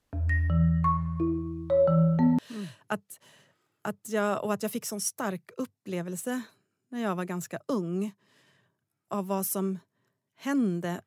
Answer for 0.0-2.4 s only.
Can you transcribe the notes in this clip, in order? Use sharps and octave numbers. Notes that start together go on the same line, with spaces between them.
E2
A#6
E3
C#6
E4
C#5
E3
B3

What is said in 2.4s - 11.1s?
Mm. Att, att jag, och att jag fick sån stark upplevelse när jag var ganska ung av vad som hände